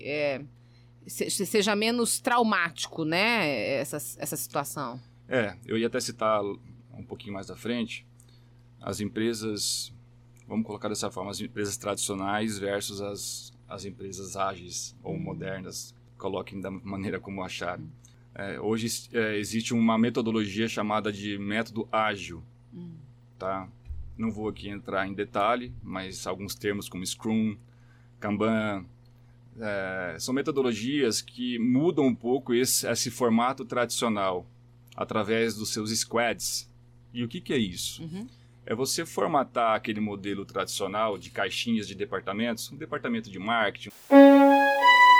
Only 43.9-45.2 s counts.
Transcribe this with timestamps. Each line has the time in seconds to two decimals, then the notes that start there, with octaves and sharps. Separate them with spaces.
44.12 C#4
44.50 G#5
44.83 B5